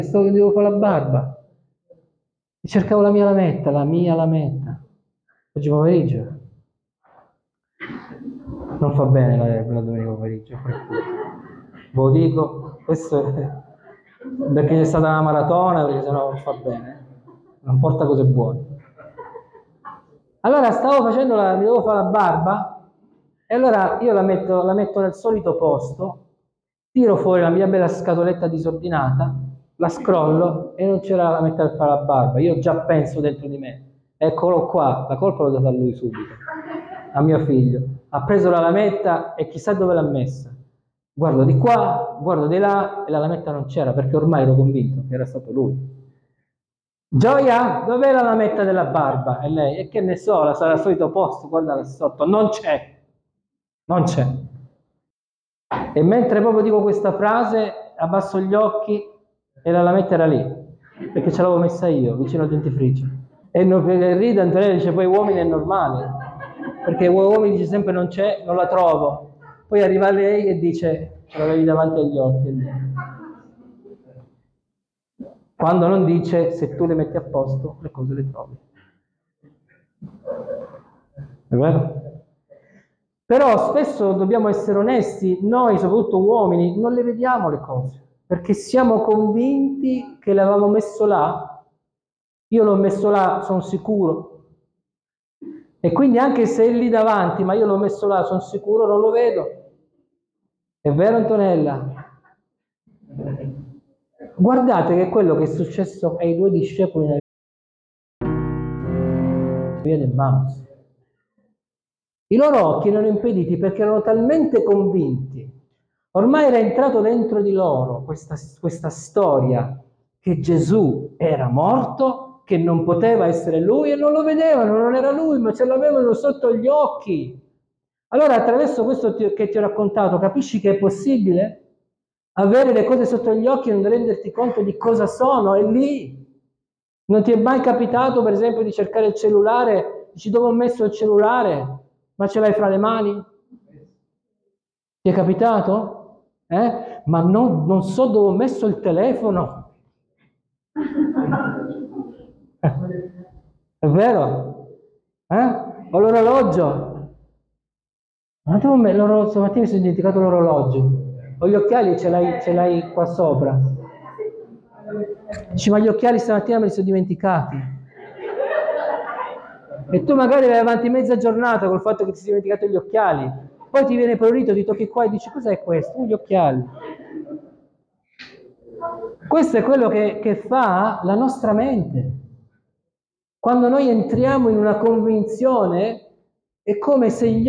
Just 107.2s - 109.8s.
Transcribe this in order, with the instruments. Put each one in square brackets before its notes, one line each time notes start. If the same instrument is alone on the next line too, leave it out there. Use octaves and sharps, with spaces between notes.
[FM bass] A1 [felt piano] B2 D#3
[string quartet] F2 [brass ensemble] C3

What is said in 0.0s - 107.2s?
stavo che devo fare la barba. E cercavo la mia lametta, la mia lametta. Oggi pomeriggio non fa bene la, la domenica pomeriggio. Ve lo dico, questo è perché è stata una maratona, perché sennò non fa bene, non porta cose buone. Allora stavo facendo la, mi devo fare la barba e allora io la metto, la metto nel solito posto, tiro fuori la mia bella scatoletta disordinata, la scrollo e non c'era la mettere per fare la barba. Io già penso dentro di me, eccolo qua, la colpa l'ho data a lui subito, a mio figlio ha preso la lametta e chissà dove l'ha messa. Guardo di qua, guardo di là e la lametta non c'era perché ormai ero convinto che era stato lui. Gioia, dov'è la lametta della barba? E lei, e che ne so, la sarà al solito posto, guarda là sotto, non c'è, non c'è. E mentre proprio dico questa frase, abbasso gli occhi e la lametta era lì, perché ce l'avevo messa io, vicino al dentifricio. E non, ride Antonella dice, poi uomini è normale, perché uomini dice sempre non c'è, non la trovo. Poi arriva lei e dice ce l'avevi davanti agli occhi. Quando non dice se tu le metti a posto le cose le trovi. È vero? Però spesso dobbiamo essere onesti, noi soprattutto uomini non le vediamo le cose, perché siamo convinti che l'avevamo messo là. Io l'ho messo là, sono sicuro, e quindi anche se è lì davanti, ma io l'ho messo là, sono sicuro, non lo vedo. È vero Antonella? Guardate che è quello che è successo ai due discepoli nella